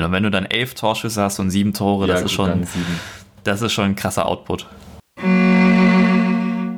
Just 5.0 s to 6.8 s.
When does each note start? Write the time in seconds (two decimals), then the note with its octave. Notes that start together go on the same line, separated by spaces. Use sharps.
5.20 F#3 A#3